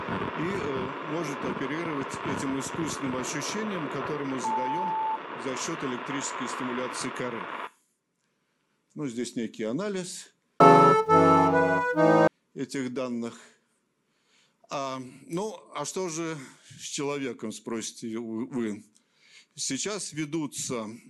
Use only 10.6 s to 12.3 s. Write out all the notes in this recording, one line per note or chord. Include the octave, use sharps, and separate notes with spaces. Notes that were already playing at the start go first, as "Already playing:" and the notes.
Already playing: E2 C#3 F#3 A4
F#2 E3 A4
B4
A2 E3 D#4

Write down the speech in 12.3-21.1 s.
этих данных. А, ну, а что же с человеком, спросите вы? Сейчас ведутся